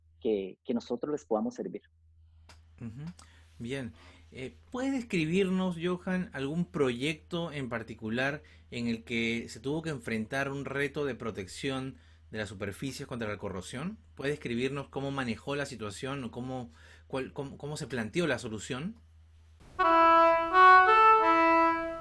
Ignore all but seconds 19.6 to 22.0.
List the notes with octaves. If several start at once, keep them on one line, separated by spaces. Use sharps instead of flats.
F#4
E4
F#4
A4
E4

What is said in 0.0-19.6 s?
que, que nosotros les podamos servir. Bien. Eh, ¿Puedes describirnos, Johan, algún proyecto en particular en el que se tuvo que enfrentar un reto de protección de las superficies contra la corrosión? ¿Puedes describirnos cómo manejó la situación o cómo, cómo, se planteó la solución?